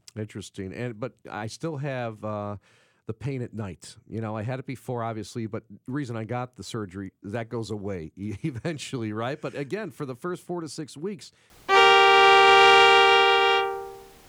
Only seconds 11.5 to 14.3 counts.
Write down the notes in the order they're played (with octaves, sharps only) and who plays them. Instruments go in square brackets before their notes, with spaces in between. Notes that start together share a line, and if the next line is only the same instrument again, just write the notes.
[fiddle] G4 A#4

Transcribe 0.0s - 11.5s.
Interesting. And but I still have uh, the pain at night. You know, I had it before, obviously, but the reason I got the surgery, that goes away eventually, right? But again, for the first four to six weeks,